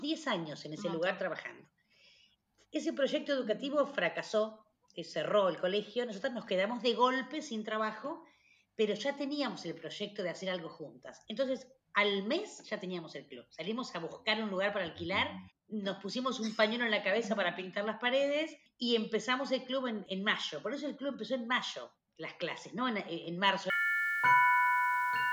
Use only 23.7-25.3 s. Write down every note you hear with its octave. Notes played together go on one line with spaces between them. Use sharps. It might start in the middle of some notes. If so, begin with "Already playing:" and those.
Already playing: F6 A6 C#7 F#7
B5 F#6 C#7 F#7
F#6 A6 F7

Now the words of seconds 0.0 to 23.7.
10 años en ese lugar trabajando. Ese proyecto educativo fracasó, cerró el colegio, nosotros nos quedamos de golpe sin trabajo, pero ya teníamos el proyecto de hacer algo juntas. Entonces, al mes ya teníamos el club. Salimos a buscar un lugar para alquilar, nos pusimos un pañuelo en la cabeza para pintar las paredes y empezamos el club en mayo. Por eso el club empezó en mayo, las clases, no en, en marzo,